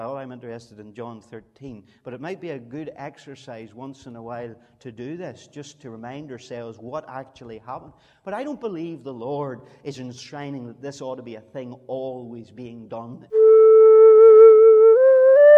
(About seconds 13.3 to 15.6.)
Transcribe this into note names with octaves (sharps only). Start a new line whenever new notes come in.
A4
C5
D5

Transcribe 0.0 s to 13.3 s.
all. I'm interested in John 13. But it might be a good exercise once in a while to do this, just to remind ourselves what actually happened. But I don't believe the Lord is enshrining that this ought to be a thing always being done